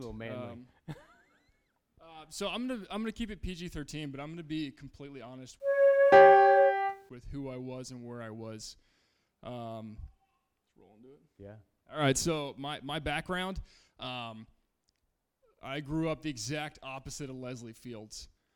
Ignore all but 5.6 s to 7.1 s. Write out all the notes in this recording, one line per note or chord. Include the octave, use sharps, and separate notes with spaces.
C#5
G4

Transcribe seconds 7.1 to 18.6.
with who I was and where I was. Um, let's roll into it. Yeah. All right. So my my background, um, I grew up the exact opposite of Leslie Fields.